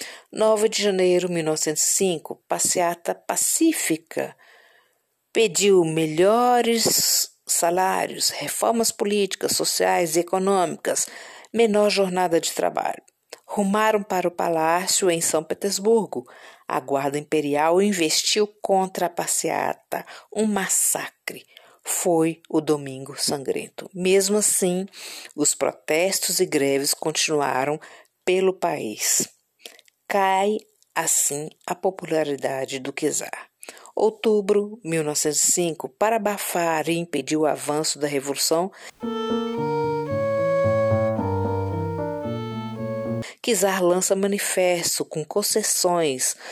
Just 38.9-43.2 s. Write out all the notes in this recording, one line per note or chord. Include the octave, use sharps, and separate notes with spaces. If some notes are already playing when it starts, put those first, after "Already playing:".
A#3 A4
A#3
D3 A#4
D3
A2 C#5
E3
A2
A2
G2 A#4
G2
E3 A#4
D4
A#2 A4
A3
A#2 C#5
A#2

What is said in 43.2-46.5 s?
Kizar lança manifesto com concessões.